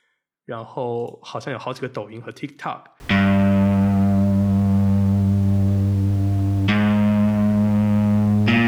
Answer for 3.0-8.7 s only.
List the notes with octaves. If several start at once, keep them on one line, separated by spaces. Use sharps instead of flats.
G2
G#2
A#2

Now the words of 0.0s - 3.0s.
然后好像有好几个抖音和 TikTok，